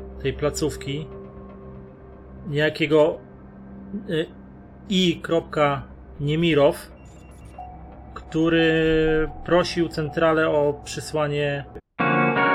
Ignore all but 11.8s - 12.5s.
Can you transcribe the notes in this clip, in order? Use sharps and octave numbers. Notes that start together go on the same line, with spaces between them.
D3 F3 A#3 C#4 F#4
G#3 C#4 F#4 A#4 C#5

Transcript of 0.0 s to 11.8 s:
tej placówki, niejakiego y, i. Niemirow, który prosił centralę o przysłanie